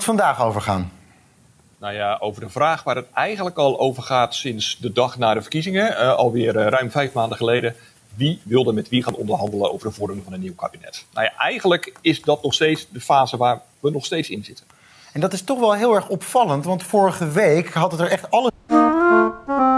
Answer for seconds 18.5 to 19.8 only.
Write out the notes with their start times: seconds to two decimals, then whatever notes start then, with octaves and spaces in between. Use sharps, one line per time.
18.70 A#3 D#4
18.93 E4
19.01 F4
19.10 A3
19.48 C#4
19.58 C4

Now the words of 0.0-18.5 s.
vandaag over gaan? Nou ja, over de vraag waar het eigenlijk al over gaat sinds de dag na de verkiezingen, uh, alweer uh, ruim vijf maanden geleden. Wie wilde met wie gaan onderhandelen over de vorming van een nieuw kabinet? Nou ja, eigenlijk is dat nog steeds de fase waar we nog steeds in zitten. En dat is toch wel heel erg opvallend, want vorige week had het er echt alle